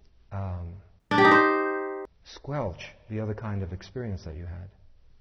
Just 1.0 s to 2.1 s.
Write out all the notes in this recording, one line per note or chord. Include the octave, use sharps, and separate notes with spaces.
D4
G4
D#4
C5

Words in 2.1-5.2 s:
squelch the other kind of experience that you had.